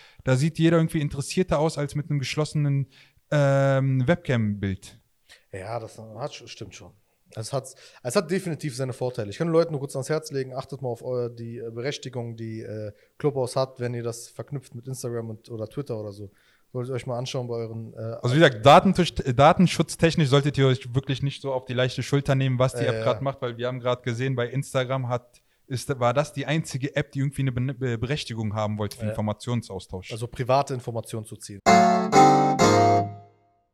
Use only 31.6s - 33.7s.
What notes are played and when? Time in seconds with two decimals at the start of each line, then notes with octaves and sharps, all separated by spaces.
31.66 A2 F#3 A3 F4
32.13 D3 G3 C4 D#4
32.59 G#2 F3 A#3 D#4 F4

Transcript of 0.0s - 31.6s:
da sieht jeder irgendwie interessierter aus als mit einem geschlossenen ähm, Webcam-Bild. Ja, das hat, stimmt schon. Es hat, es hat definitiv seine Vorteile. Ich kann den Leuten nur kurz ans Herz legen, achtet mal auf euer, die äh, Berechtigung, die äh, Clubhouse hat, wenn ihr das verknüpft mit Instagram und, oder Twitter oder so. Solltet ihr euch mal anschauen bei euren. Äh, Also wie gesagt, Datentusch, datenschutztechnisch solltet ihr euch wirklich nicht so auf die leichte Schulter nehmen, was die Äh, App gerade macht, weil wir haben gerade gesehen, bei Instagram hat, ist, war das die einzige App, die irgendwie eine Be Be- Berechtigung haben wollte für Ja. Informationsaustausch. also private Informationen zu ziehen.